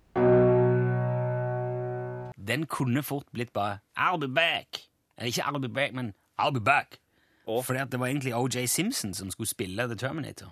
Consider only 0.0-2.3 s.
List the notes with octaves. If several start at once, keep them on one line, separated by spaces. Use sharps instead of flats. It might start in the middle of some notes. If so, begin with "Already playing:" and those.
B2 F#3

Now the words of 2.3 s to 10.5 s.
Den kunne fort blitt bare I'll be back. Eller ikke I'll be back, men I'll be back. Oh. Fordi at det var egentlig OJ Simpson som skulle spille The Terminator.